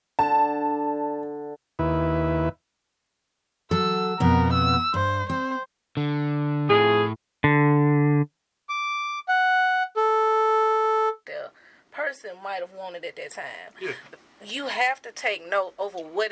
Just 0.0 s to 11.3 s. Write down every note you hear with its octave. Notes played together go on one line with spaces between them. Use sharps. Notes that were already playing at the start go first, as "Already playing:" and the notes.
D3 A5
D#2 E4 B4
F#3 A4 E6
F2 B2 B3 A#4
E6
G2 C5
C4 C5
D3
F2 A2 G#4
D3
D6
F#5
A4